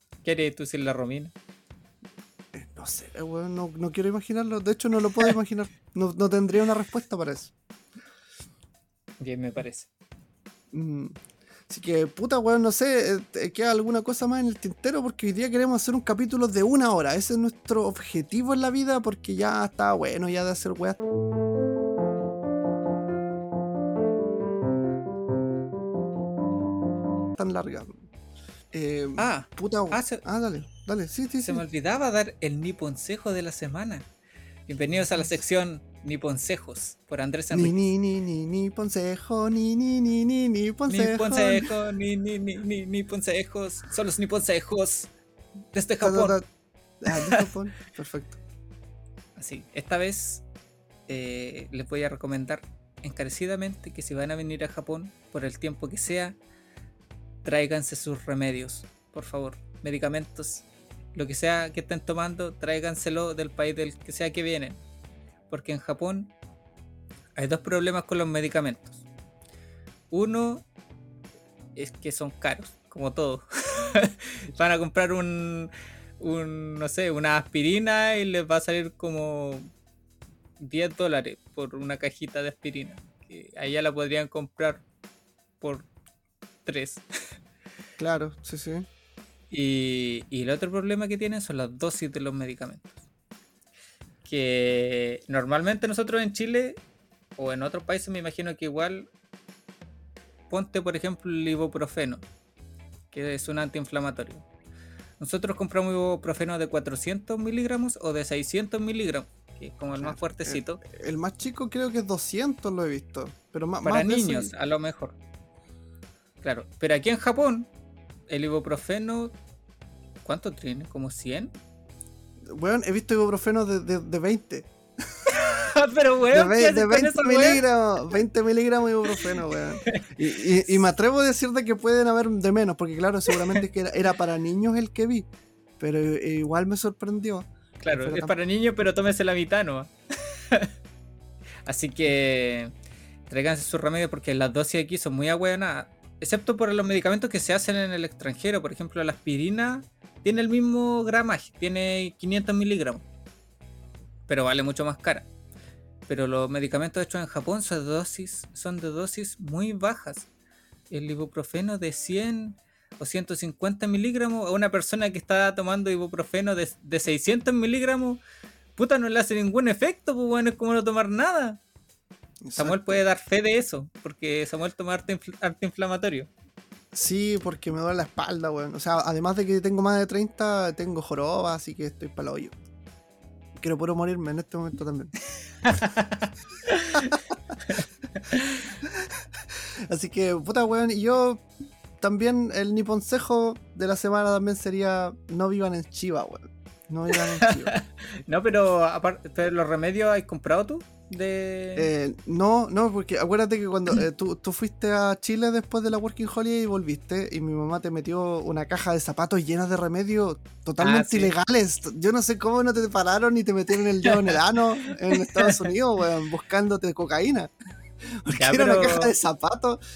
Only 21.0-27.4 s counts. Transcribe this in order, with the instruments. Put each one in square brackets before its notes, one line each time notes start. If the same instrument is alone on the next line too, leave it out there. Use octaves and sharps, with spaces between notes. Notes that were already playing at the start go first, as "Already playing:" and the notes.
Already playing: [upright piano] A3
A2
A3
C4
A3
F3
F3
D4
F3
F3
F4
F4
F3
D4
A3
G3
G3
C3
F4
G3
C3
F4
G3
F3
F3
G2
G2
F3
G2